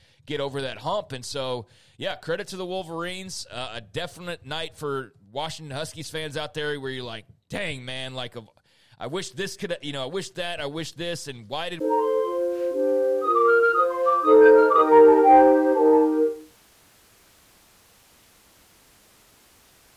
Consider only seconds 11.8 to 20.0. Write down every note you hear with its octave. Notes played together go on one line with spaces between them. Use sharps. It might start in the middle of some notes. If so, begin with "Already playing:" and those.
Already playing: D#4 A4 C5
A#5
C6
F4 C5
D4 G4 C5
F4 A#4 D#6
D6
D#6
F6
F6
F4 C5 D#6
C6
D6
D#4 A4 C5 D#6
G6
F6
D6
D#4 G4 A#4 D#6
A#5
A5
D#4 G4 C5 G5
D#4 G4 A#4 A5
A5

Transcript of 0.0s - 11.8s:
get over that hump. And so, yeah, credit to the Wolverines. Uh, a definite night for Washington Huskies fans out there where you're like, dang, man, like, a, I wish this could, you know, I wish that, I wish this, and why did